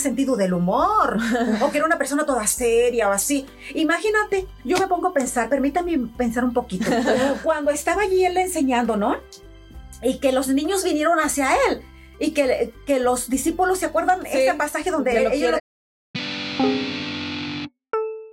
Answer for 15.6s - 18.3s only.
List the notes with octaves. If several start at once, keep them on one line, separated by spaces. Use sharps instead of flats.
B3 D4
C4 G#4
A4 E7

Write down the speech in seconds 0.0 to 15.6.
sentido del humor o que era una persona toda seria o así. Imagínate, yo me pongo a pensar, permítame pensar un poquito. Cuando estaba allí él enseñando, ¿no? Y que los niños vinieron hacia él y que, que los discípulos se acuerdan Sí, este pasaje donde ellos lo quiere- los